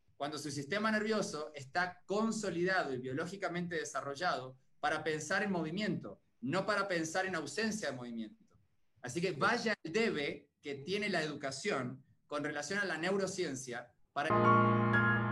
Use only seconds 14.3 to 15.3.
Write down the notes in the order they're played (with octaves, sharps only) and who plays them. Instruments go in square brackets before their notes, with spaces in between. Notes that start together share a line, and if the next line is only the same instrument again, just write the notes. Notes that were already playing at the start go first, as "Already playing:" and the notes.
Already playing: [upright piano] A#1 A#2 F3 G#3 C6 D#6
C#6 F6
F6 G#6